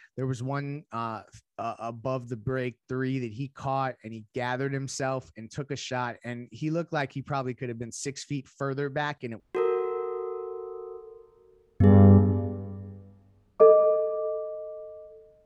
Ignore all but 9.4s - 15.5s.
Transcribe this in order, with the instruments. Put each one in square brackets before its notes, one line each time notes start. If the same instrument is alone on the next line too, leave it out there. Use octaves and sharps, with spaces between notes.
[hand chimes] F#4 A4 A#4
[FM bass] G2 [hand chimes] B3 G#4
[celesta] A4 D#5 D6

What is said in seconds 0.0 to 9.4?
There was one uh, uh, above the break three that he caught and he gathered himself and took a shot. And he looked like he probably could have been six feet further back and it